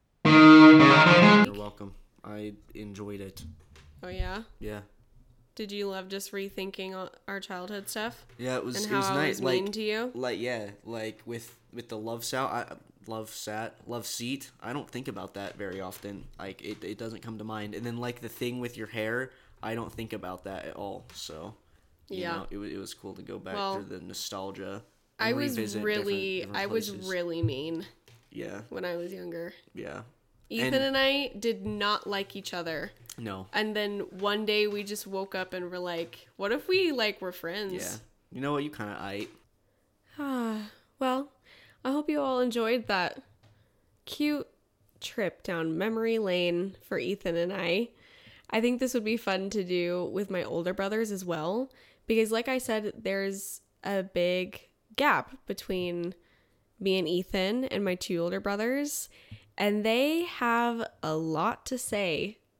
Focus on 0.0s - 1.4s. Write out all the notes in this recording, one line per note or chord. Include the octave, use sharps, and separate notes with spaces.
D#3
C#3
D#3
F3
G#3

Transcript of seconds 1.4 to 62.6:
you're welcome. I enjoyed it. Oh yeah. Yeah. Did you love just rethinking our childhood stuff Yeah, it was. and it how was I nice. was like, mean to you? like yeah like with with the love sat I, love sat love seat i don't think about that very often. Like it, it doesn't come to mind. And then like the thing with your hair i don't think about that at all. So you Yeah. know, it, wa- it was cool to go back Well, to the nostalgia I was really different- different I was really mean yeah. when I was younger. yeah. Ethan And- and I did not like each other. no. And then one day we just woke up and were like, what if we like were friends? yeah. You know what? You kind of ate. Ah, well, I hope you all enjoyed that cute trip down memory lane for Ethan and I. I think this would be fun to do with my older brothers as well because like I said there's a big gap between me and Ethan and my two older brothers and they have a lot to say